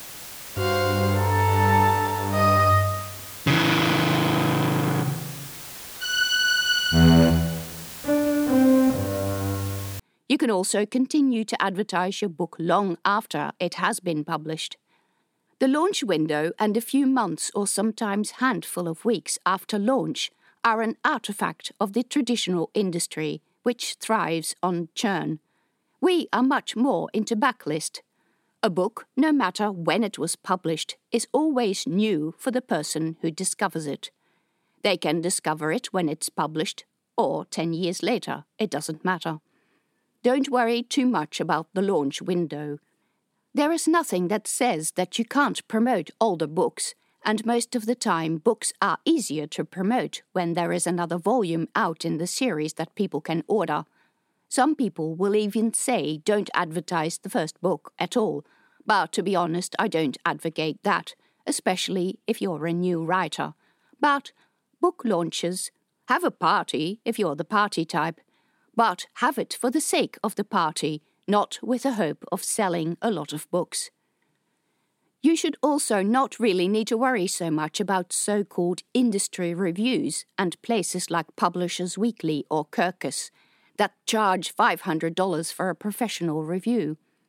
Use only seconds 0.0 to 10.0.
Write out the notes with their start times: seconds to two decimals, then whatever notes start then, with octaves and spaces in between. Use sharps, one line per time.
0.57 G2 F#4 C5 F5
1.19 A4 A5 A#5
2.31 D#5 D#6
3.47 C#3 E3
5.99 F#6
6.91 E2
8.05 D4
8.48 C4
8.95 G2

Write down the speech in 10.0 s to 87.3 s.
You can also continue to advertise your book long after it has been published. The launch window and a few months or sometimes handful of weeks after launch are an artifact of the traditional industry, which thrives on churn. We are much more into backlist. A book, no matter when it was published, is always new for the person who discovers it. They can discover it when it's published, or ten years later, it doesn't matter. Don't worry too much about the launch window. There is nothing that says that you can't promote older books, and most of the time, books are easier to promote when there is another volume out in the series that people can order. Some people will even say don't advertise the first book at all, but to be honest, I don't advocate that, especially if you're a new writer. But book launches have a party if you're the party type, but have it for the sake of the party not with the hope of selling a lot of books. You should also not really need to worry so much about so called industry reviews and places like Publishers Weekly or Kirkus that charge $500 for a professional review.